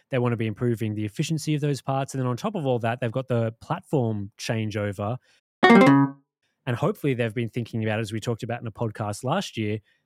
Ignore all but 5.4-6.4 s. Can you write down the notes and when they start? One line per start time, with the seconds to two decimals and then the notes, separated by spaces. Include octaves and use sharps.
5.64 F#4
5.70 A#3
5.75 G3
5.81 C4
5.86 C#3